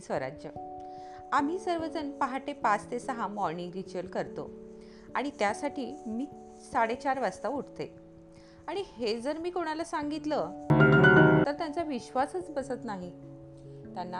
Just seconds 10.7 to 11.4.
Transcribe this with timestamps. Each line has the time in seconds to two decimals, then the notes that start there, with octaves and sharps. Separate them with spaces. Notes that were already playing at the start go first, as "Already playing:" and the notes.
Already playing: D2 D#3
10.79 C3 F6
10.92 F6
10.97 F#3
11.04 F#6
11.16 D#3 F#6